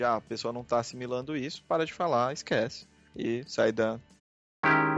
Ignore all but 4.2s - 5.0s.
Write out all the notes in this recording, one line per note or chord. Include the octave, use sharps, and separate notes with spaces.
D#3 G#3 C#4 E4 G4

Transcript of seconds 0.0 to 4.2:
Ah, a pessoa não tá assimilando isso, para de falar, esquece. E sai da,